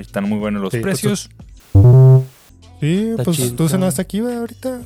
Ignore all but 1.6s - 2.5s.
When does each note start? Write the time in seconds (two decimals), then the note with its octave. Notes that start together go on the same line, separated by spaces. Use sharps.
1.75 G2
1.84 B2
1.93 C3